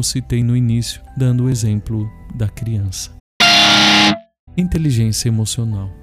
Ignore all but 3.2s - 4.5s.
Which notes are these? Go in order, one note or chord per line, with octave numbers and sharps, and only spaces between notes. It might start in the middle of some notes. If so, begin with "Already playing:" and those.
G#2 F5